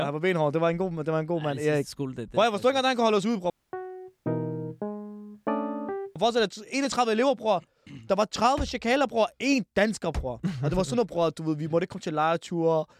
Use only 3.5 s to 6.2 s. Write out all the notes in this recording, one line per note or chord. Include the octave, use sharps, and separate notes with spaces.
F#4
B2 E3 D#4 A#4
G#3
A3 C#4 D4 D5 A5 D#6
G4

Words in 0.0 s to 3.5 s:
Han var benhård. Det var en god, det var en god mand, Erik. Bror, jeg forstår ikke, at han kan holde os ud, bror.